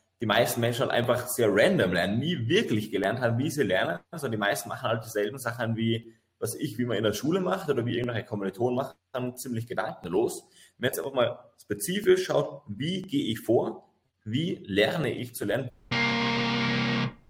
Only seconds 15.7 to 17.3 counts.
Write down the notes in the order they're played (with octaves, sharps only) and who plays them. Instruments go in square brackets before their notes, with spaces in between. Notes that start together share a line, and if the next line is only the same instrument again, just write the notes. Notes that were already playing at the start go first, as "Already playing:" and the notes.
[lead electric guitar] C2 A#3